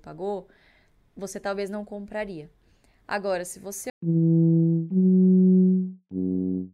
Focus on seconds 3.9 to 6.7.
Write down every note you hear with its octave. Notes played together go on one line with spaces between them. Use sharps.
E3
F#3
F#2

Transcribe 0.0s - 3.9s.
pagou, você talvez não compraria. Agora, se você